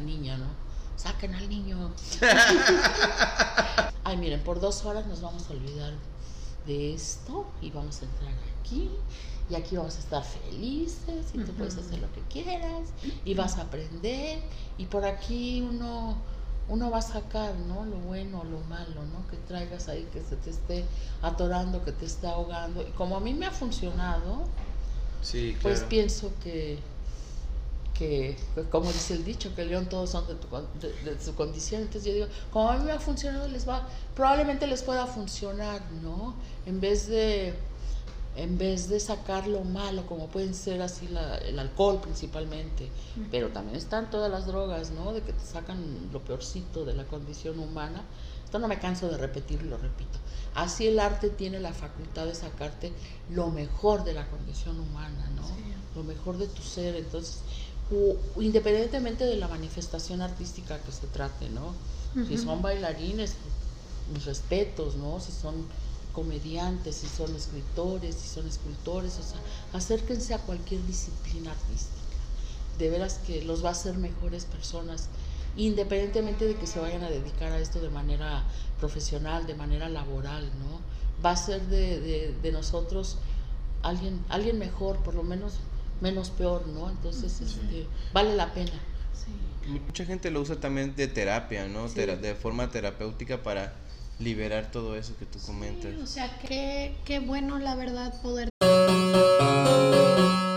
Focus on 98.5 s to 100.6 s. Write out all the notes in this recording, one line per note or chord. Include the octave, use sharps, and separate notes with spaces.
F#3
F#3
F#3
C#3
C4
F#3
F#3